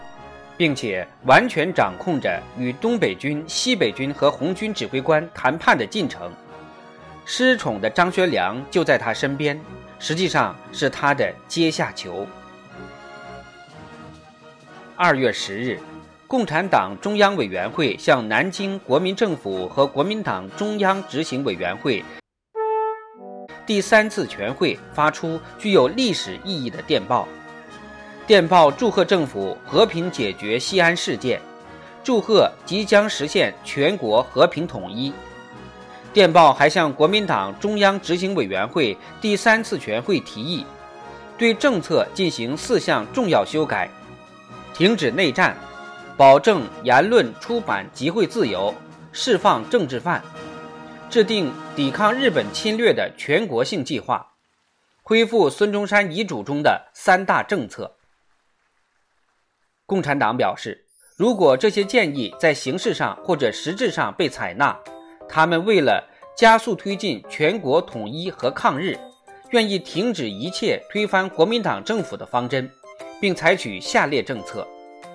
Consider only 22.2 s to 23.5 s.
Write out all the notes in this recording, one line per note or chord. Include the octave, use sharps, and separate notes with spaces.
A4
G3 B3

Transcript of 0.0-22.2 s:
并且完全掌控着与东北军、西北军和红军指挥官谈判的进程。失宠的张学良就在他身边，实际上是他的阶下囚。二月十日，共产党中央委员会向南京国民政府和国民党中央执行委员会